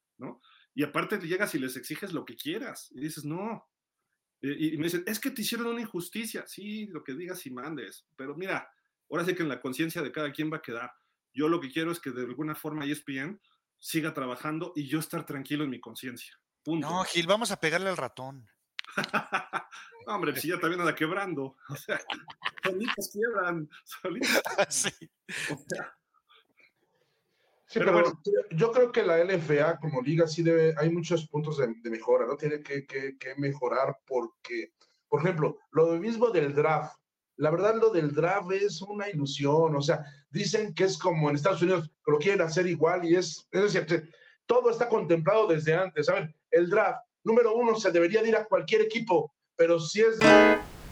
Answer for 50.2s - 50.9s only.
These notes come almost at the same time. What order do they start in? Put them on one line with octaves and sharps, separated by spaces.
A3 D#4 B3 G#4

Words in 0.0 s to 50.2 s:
¿no? Y aparte llegas y les exiges lo que quieras y dices, no. Y, me dicen, es que te hicieron una injusticia. Sí, lo que digas y mandes. Pero mira, ahora sí que en la conciencia de cada quien va a quedar. Yo lo que quiero es que de alguna forma ESPN siga trabajando y yo estar tranquilo en mi conciencia. No, Gil, vamos a pegarle al ratón. hombre, si ya también anda quebrando. O sea, solitos quiebran, solitos. sí. Sí, pero, bueno. yo creo que la LFA como liga sí debe, hay muchos puntos de, mejora, ¿no? Tiene que, mejorar porque, por ejemplo, lo mismo del draft. La verdad, lo del draft es una ilusión, o sea, dicen que es como en Estados Unidos, que lo quieren hacer igual y es, es decir, todo está contemplado desde antes. A ver, el draft, número uno, se debería ir a cualquier equipo, pero si es